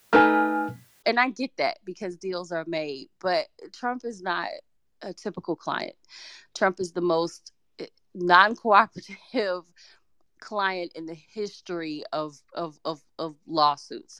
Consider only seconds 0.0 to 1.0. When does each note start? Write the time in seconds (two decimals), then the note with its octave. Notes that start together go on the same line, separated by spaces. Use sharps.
0.13 A3 D#4 B4 G#5 F6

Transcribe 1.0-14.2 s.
And I get that because deals are made, but Trump is not a typical client. Trump is the most non cooperative client in the history of, of of of lawsuits.